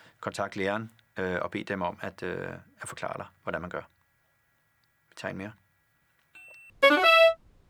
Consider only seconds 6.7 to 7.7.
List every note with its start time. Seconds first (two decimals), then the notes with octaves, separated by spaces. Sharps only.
6.83 C#5
6.90 D4
6.97 F#4
7.04 E5